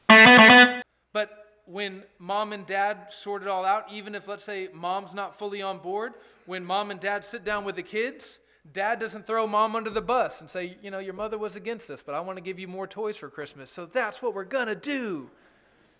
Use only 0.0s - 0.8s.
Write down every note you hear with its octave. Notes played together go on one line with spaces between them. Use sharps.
A3
B3
A3
B3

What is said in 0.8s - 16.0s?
but when mom and dad sort it all out, even if, let's say, mom's not fully on board, when mom and dad sit down with the kids, dad doesn't throw mom under the bus and say, you know, your mother was against this, but I want to give you more toys for Christmas, so that's what we're going to do.